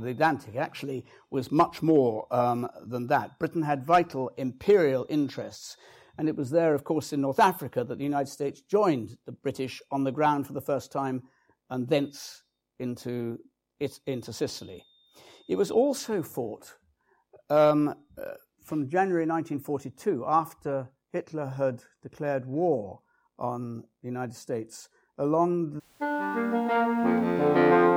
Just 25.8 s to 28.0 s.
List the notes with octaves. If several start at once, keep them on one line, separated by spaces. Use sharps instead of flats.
D4
G3
A#3
A#3
A#3
A#3
F2
F2
D3
F2
F3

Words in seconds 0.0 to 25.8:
the Atlantic, it actually was much more um, than that. Britain had vital imperial interests And it was there, of course, in North Africa that the United States joined the British on the ground for the first time and thence into, it, into Sicily. It was also fought um, uh, from January 1942, after Hitler had declared war on the United States, along